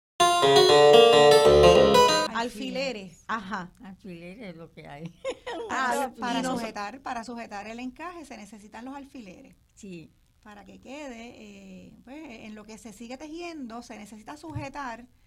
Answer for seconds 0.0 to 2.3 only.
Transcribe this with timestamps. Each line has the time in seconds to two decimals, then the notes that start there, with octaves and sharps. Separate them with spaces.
0.20 F4
0.43 C#3
0.56 F#4
0.69 D3
0.93 A#3
1.13 D3
1.31 A4
1.45 D2
1.63 F3
1.75 C#2
1.94 B4
2.09 D#4